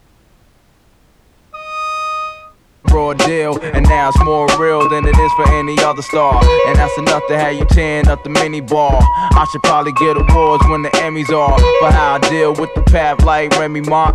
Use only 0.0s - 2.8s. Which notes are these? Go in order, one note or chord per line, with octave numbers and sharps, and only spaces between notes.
D#5 D#6